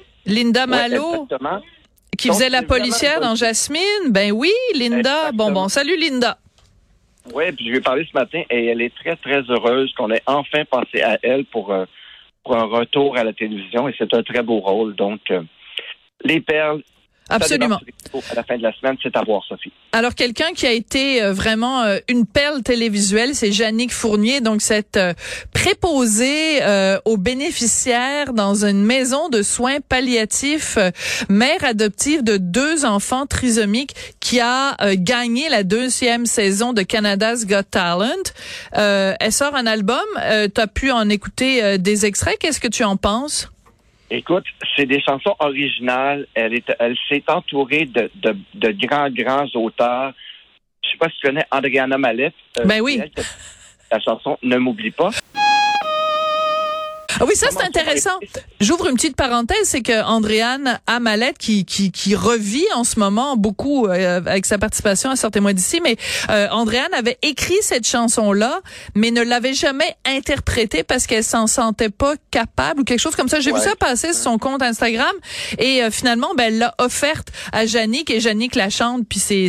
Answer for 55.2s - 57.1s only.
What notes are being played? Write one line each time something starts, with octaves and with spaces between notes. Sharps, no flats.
G#5
D#5